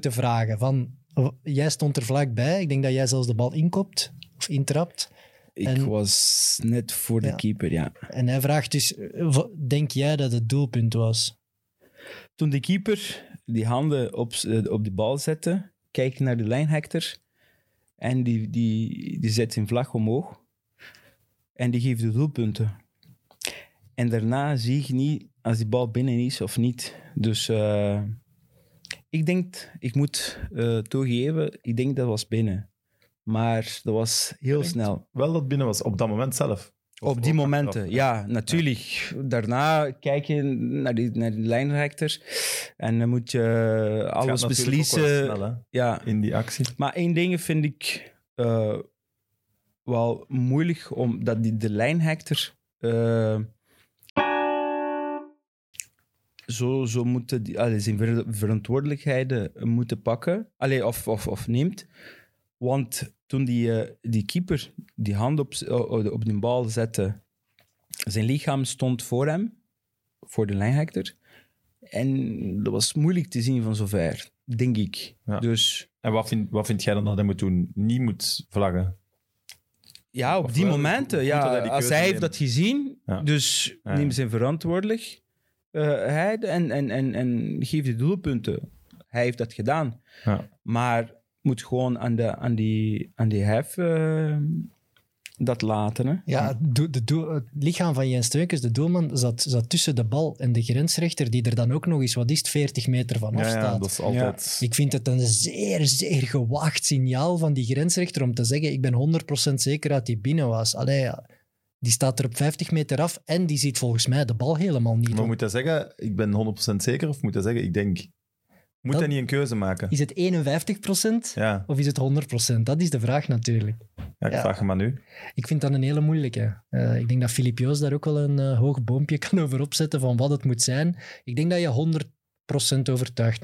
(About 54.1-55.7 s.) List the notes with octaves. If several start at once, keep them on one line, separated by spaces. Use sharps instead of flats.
D4 F#4 G#5 A#5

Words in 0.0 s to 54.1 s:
te vragen. Van, jij stond er vlakbij, ik denk dat jij zelfs de bal inkopt of intrapt. Ik En- was net voor de Ja. keeper, ja. En hij vraagt dus, eh, denk jij dat het doelpunt was? Toen de keeper die handen op, eh, op de bal zette, kijkt naar de lijnhector en die, die, die zet zijn vlag omhoog. En die geeft de doelpunten. En daarna zie ik niet als die bal binnen is of niet. Dus eh, ik denk, ik moet eh, toegeven, ik denk dat was binnen. Maar dat was heel snel. Wel dat binnen was, op dat moment zelf. Of Op die momenten, achteraf. ja, natuurlijk. Daarna kijk je naar die, naar die lijnrechter en dan moet je gaat alles beslissen. snel, ja, in die actie. maar één ding vind ik eh, wel moeilijk, omdat die, de lijnhector eh,